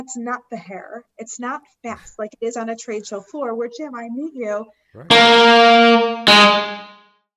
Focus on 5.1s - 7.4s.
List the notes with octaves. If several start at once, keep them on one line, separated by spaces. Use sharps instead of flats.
A#3
G#3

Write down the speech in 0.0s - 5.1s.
it's not the hare. It's not fast like it is on a trade show floor where jim i meet you right.